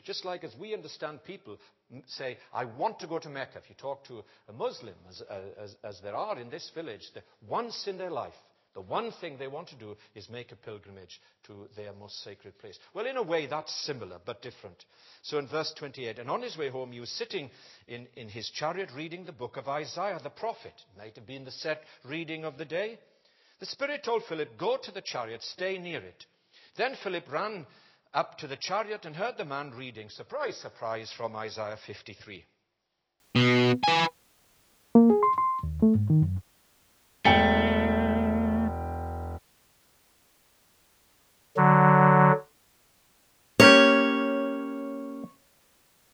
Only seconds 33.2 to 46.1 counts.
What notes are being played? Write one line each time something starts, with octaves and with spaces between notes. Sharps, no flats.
B2
B4 G#5
A#3
G#4
C6
C6
D#2
A3
G#2
D#3
F#2
E1 A3 G5 C#7
D3 F#3
A#3 C#4 G4 C#5